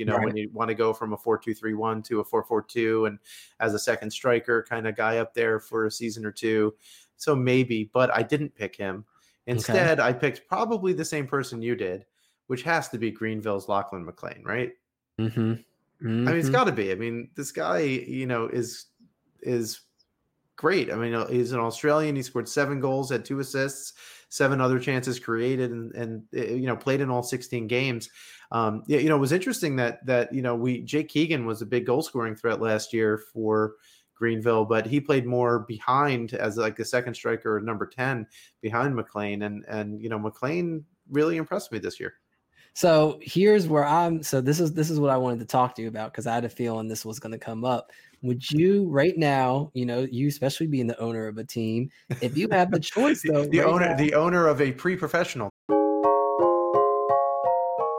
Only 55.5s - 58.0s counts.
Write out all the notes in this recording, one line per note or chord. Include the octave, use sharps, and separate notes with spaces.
D#4 G#4 C#5 G#5
G#4 C#5 F5 A#5 C#6
F4 C5 D#5 G#5 C6
G#4 C#5 F5 C6
C#5 F5 G#5 C#6
C5 F5 A#5
A#4 D#5 G#5 C#6